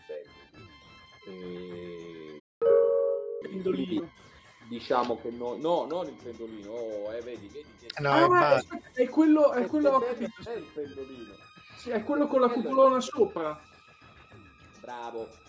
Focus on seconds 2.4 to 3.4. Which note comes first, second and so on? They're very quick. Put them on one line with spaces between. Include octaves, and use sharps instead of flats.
A#4 C#5 G#4